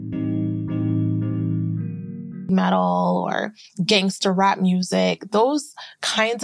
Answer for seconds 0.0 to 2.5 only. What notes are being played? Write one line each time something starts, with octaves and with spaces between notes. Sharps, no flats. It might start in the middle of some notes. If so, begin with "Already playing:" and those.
Already playing: A2 E3 G3 C4 D#4
A2 E3 G3 C4 D#4
A2 E3 G3 C4 D#4
A2 E3 G3 C4 D#4
D3 F#3 A#3
D3 F#3